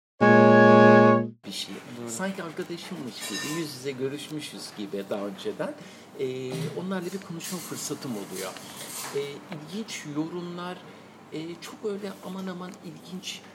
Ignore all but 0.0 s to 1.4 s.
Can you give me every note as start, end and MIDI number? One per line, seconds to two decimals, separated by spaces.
0.22 1.26 46
0.22 1.27 56
0.22 1.18 73